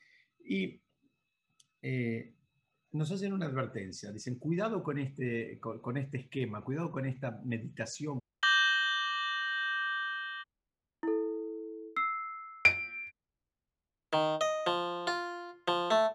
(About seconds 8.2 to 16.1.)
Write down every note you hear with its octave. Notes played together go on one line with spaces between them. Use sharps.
D6 G6 A#6 F#7 G7
E4 A4
E6 C7
D7
D#3
D#5
F3
F4
F3
A3